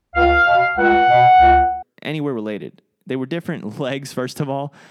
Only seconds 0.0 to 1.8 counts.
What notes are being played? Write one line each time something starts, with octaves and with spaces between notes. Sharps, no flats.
C#2 F5
B2
C#2 F#5
B2
C#2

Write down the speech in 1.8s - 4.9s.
anywhere related. They were different legs, first of all,